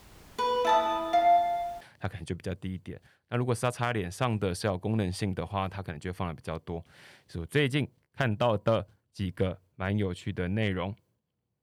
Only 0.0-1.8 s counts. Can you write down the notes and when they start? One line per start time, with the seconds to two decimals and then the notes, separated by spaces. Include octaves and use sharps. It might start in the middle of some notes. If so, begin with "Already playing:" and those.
0.38 B4
0.65 E4 A5 D#6
1.13 F5